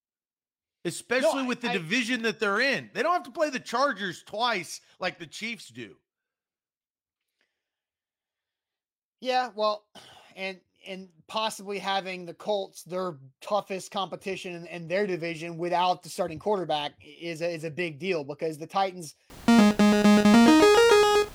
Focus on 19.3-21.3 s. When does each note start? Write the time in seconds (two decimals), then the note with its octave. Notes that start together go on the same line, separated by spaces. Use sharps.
19.48 A#3
19.59 G#3
19.80 G#3
20.05 G#3
20.24 G#3
20.34 A#3
20.48 D#4
20.62 G#4
20.77 A#4
20.91 G#4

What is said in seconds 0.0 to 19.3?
especially no, with the I, division that they're in. They don't have to play the Chargers twice like the Chiefs do. Yeah, well, and and possibly having the Colts their toughest competition in, in, their division without the starting quarterback is a, is a big deal because the Titans